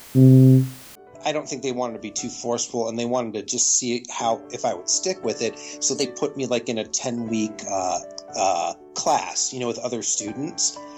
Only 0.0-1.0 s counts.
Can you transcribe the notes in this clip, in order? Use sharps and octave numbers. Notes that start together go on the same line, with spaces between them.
C3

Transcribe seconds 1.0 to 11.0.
I don't think they wanted to be too forceful, and they wanted to just see how if I would stick with it. So they put me like in a ten week uh, uh, class, you know, with other students.